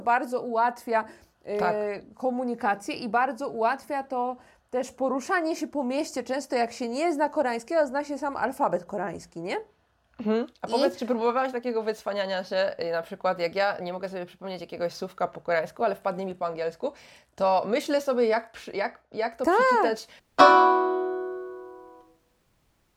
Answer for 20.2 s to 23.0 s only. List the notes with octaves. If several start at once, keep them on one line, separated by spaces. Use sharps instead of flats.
B3 E4 F#4 D5